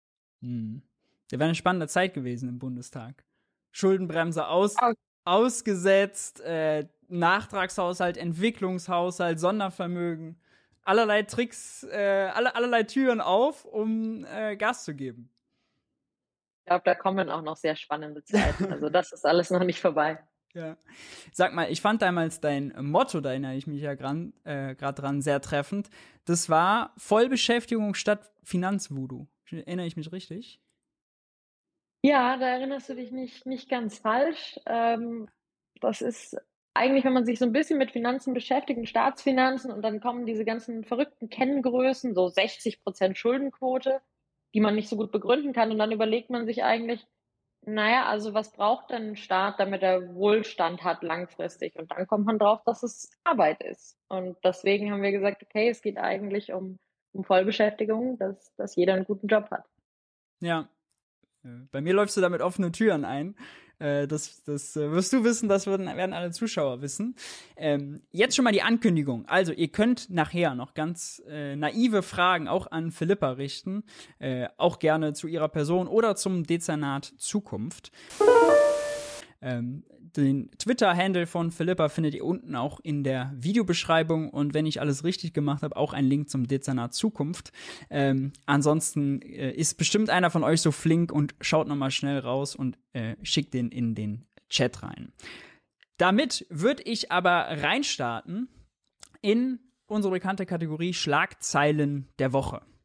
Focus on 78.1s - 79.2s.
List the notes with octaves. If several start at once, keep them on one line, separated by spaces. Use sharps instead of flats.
G#4
B4
A#4
E4
D5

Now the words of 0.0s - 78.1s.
Hm. Der wäre eine spannende Zeit gewesen im Bundestag. Schuldenbremse aus, ausgesetzt, äh, Nachtragshaushalt, Entwicklungshaushalt, Sondervermögen, allerlei Tricks, äh, alle, allerlei Türen auf, um äh, Gas zu geben. Ich glaube, da kommen auch noch sehr spannende Zeiten. Also das ist alles noch nicht vorbei. Ja. Sag mal, ich fand damals dein Motto, da erinnere ich mich ja gerade äh, dran, sehr treffend. Das war Vollbeschäftigung statt Finanzvoodoo. Erinnere ich mich richtig? Ja, da erinnerst du dich nicht, nicht ganz falsch. Ähm, das ist eigentlich, wenn man sich so ein bisschen mit Finanzen beschäftigt, Staatsfinanzen, und dann kommen diese ganzen verrückten Kenngrößen, so 60 Prozent Schuldenquote, die man nicht so gut begründen kann. Und dann überlegt man sich eigentlich, naja, also was braucht denn ein Staat, damit er Wohlstand hat langfristig? Und dann kommt man drauf, dass es Arbeit ist. Und deswegen haben wir gesagt, okay, es geht eigentlich um, um Vollbeschäftigung, dass, dass jeder einen guten Job hat. Ja, bei mir läufst du damit offene Türen ein. Äh, das das äh, wirst du wissen, das werden, werden alle Zuschauer wissen. Ähm, jetzt schon mal die Ankündigung. Also ihr könnt nachher noch ganz äh, naive Fragen auch an Philippa richten, äh, auch gerne zu ihrer Person oder zum Dezernat Zukunft.